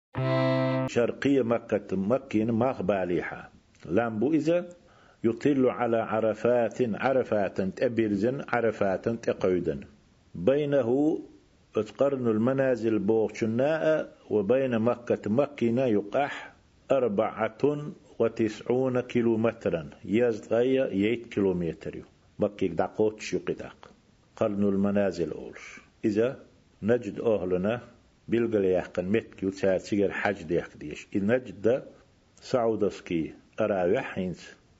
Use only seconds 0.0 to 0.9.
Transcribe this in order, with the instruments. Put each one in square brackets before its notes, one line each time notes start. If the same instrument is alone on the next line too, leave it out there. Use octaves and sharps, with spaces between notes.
[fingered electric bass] C3 [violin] C4 E4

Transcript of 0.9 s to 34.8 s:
شرقية مكة مكينة مغباليحة لامبو إذا يطل على عرفات عرفات تبرزن عرفات تقعدن بينه قرن المنازل بوغشناء وبين مكة مكينة يقح أربعة وتسعون كيلومترا. يزغي ييت كيلومتر. مكيك دقوت شقدق قرن المنازل أولش. إذا نجد أهلنا بلغل يحقن متك يتساتسير حج ديحق ديش. إذ نجد سعودسكي أراوح حينس